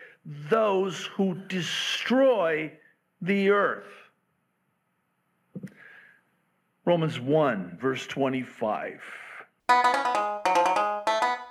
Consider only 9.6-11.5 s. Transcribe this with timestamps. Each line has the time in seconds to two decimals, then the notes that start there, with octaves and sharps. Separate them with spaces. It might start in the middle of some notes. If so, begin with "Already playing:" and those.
9.69 B3
9.84 B3
9.94 C#4
10.05 B3
10.15 G#3
10.45 F#3
10.55 F3
10.66 F#3
10.76 G#3
11.07 A3
11.22 B3